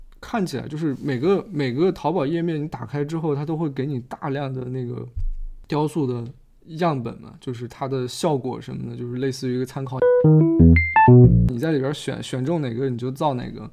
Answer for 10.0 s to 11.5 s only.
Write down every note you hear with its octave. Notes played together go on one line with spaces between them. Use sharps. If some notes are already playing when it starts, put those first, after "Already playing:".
B4
D#3
E4
E2
C7
A5
B2
A#1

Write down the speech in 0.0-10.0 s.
看起来就是每个每个淘宝页面你打开之后，它都会给你大量的那个雕塑的。样本嘛，就是它的效果什么的，就是类似于一个参考。